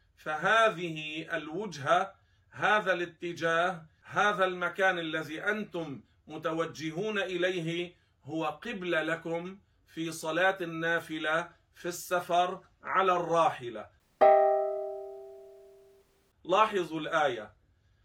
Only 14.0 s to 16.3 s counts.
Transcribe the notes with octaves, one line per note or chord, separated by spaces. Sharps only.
G4 D#5 E5 G5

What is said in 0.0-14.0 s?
فهذه الوجهه هذا الاتجاه هذا المكان الذي أنتم متوجهون إليه هو قبلة لكم في صلاة النافلة في السفر على الراحلة.